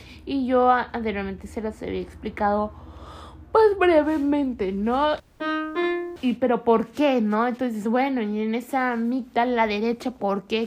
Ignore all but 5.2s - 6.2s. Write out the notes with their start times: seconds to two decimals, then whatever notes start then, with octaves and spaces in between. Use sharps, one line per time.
5.41 D#4
5.75 F4